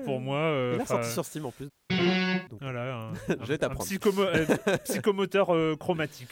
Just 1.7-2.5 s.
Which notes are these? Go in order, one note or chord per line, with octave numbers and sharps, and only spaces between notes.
F#3
F3
F#3